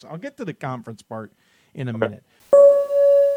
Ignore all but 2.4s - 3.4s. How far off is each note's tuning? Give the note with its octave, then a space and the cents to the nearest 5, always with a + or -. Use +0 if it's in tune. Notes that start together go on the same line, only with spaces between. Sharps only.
C#5 +30